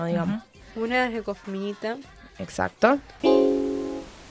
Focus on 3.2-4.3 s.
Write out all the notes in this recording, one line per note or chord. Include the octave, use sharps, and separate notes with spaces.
C#4 E4 F#4 G#4 C5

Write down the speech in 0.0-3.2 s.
Digamos. Una es Ecofeminita, Exacto.